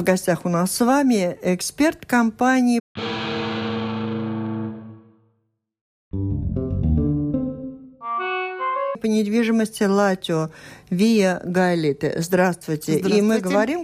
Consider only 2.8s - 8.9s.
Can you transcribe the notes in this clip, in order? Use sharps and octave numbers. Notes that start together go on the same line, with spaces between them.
A2 A4 A#4 G5
G2
C#2
F1
C3
F#1
D#2
D3
C4
A#3
F#4
C5
C#5